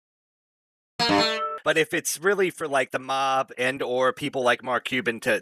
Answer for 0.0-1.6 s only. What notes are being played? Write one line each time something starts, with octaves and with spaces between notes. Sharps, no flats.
A#3
G2
A3